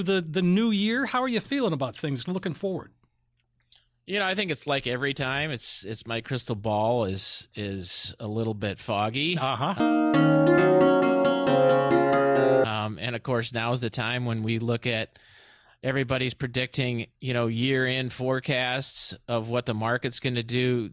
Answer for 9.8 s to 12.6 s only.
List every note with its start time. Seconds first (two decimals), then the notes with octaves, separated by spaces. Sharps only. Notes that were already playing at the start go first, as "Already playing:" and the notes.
Already playing: A#3 D#4
10.14 D#3 C#4
10.47 F4
10.58 F#3 D#4
10.81 C#4
11.02 A#3 C#4
11.25 C#4
11.47 C#3 C4
11.69 C#4
11.91 C#3 F4
12.13 G#4
12.35 C3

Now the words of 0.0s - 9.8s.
the the new year, how are you feeling about things? Looking forward. You know, I think it's like every time. It's it's my crystal ball is is a little bit foggy, uh-huh.